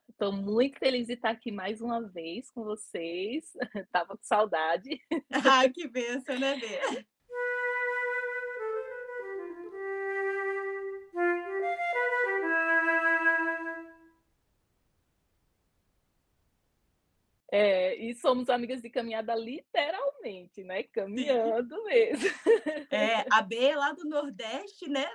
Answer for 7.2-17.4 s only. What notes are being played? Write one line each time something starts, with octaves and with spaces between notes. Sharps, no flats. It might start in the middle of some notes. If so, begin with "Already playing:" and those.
B4
A4
C5
B4
B4
G4
F4
E4
F4
A4
G4
F4
G4
F5
F5
B4
B4
G4
E4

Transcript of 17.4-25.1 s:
É, e somos amigas de caminhada literalmente, né? Caminhando Sim. mesmo. É, a B é lá do Nordeste, né?